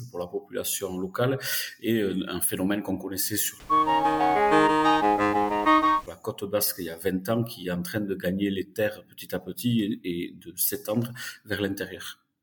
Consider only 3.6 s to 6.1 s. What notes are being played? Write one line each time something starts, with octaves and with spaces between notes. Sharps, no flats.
D#3 C#6
C#4 A#5
D#3 G#5
C#4 F#5
G#3
G#5
D#3
A#5
D#3
D#4 G#5
G#2 G#5
G#2
G#2 G#5
G#2 A#5
D#4 C#6
D#4 C#6